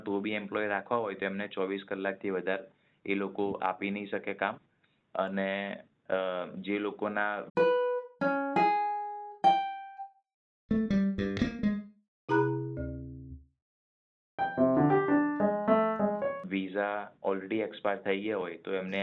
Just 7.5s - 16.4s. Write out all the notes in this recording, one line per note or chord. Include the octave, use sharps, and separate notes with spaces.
B4
C#4
G#4
G5
A3
G3
G2
A#3
G#3
C3 E4 G#4 A#5 B5 F#6
D2
G5
C3
D3
G4
D4
G#3
A3
G#3
C#5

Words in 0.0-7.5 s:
તો બી એમ્પ્લોય રાખવા હોય, તો એમને ચોવીસ કલાકથી વધારે એ લોકો આપી નહીં શકે કામ. અને જે લોકોના